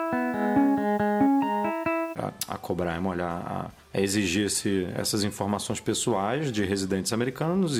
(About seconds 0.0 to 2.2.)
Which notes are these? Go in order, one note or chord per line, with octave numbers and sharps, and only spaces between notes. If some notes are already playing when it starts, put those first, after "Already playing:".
Already playing: E4
B3
G#3
C#4
G#3
G#3
C#4
G#3 A#5
E4
E4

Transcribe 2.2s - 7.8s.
a, a cobrar, é molhar, a, a exigir esse, essas informações pessoais de residentes americanos